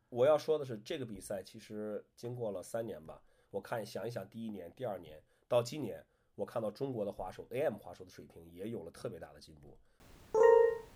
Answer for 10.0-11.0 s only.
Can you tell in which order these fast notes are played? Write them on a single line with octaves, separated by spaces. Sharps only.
A4 C5 A#4 A#5